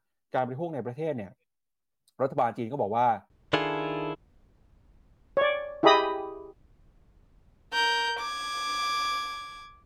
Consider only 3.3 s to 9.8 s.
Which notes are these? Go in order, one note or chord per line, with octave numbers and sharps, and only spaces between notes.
D#3 D4 E4 F4 G#4 A4
C#5 D5
E4 G4 G#4 D#5 B5 D#6
A#4 G6
D6 G#6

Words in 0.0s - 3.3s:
การบริโภคในประเทศเนี่ยรัฐบาลจีนก็บอกว่า